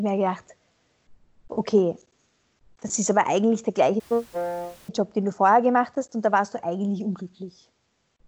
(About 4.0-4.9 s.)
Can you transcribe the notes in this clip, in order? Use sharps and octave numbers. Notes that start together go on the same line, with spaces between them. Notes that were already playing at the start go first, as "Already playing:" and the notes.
A#3
F3